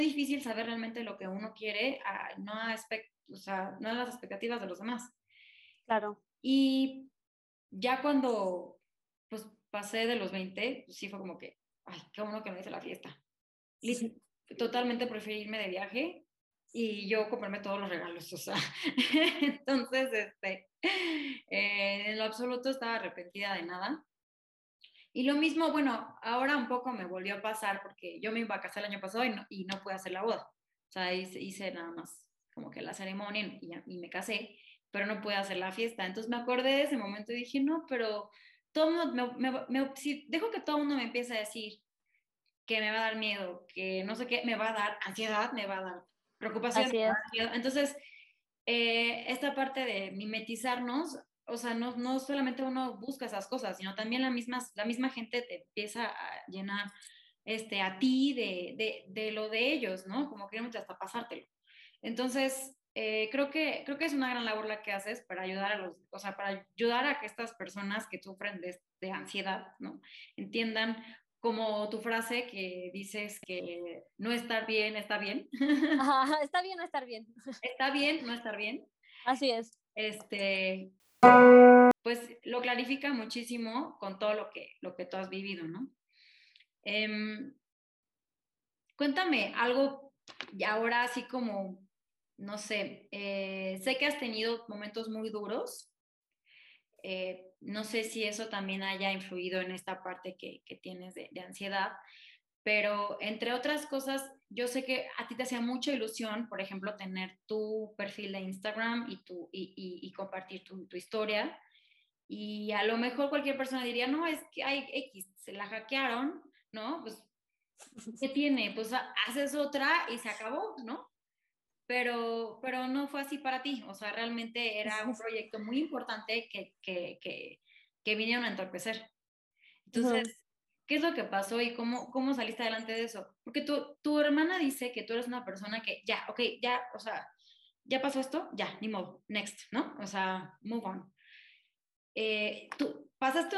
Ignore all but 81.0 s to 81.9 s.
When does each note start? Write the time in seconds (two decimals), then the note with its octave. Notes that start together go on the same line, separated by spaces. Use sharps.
81.23 B3 B4 C#5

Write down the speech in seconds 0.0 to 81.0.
difícil saber realmente lo que uno quiere, a, no, a o sea, no a las expectativas de los demás. Claro. Y ya cuando, pues pasé de los 20, pues sí fue como que, ay, qué bueno que no hice la fiesta. Sí. Totalmente preferí irme de viaje y yo comprarme todos los regalos, o sea, entonces, este, eh, en lo absoluto estaba arrepentida de nada. Y lo mismo, bueno, ahora un poco me volvió a pasar porque yo me iba a casar el año pasado y no, y no pude hacer la boda. O sea, hice, hice nada más como que la ceremonia y, y, me casé, pero no pude hacer la fiesta. Entonces me acordé de ese momento y dije, no, pero todo mundo, me, si dejo que todo el mundo me empiece a decir que me va a dar miedo, que no sé qué, me va a dar ansiedad, me va a dar preocupación. Entonces, eh, esta parte de mimetizarnos, o sea, no, no solamente uno busca esas cosas, sino también la misma, la misma gente te empieza a llenar este, a ti de, de, de lo de ellos, ¿no? Como queremos hasta pasártelo. Entonces, eh, creo, que, creo que es una gran labor la que haces para ayudar a los, o sea, para ayudar a que estas personas que sufren de, de ansiedad, ¿no? Entiendan como tu frase que dices que no estar bien, está bien. Ajá, está bien no estar bien. Está bien no estar bien. Así es. Este,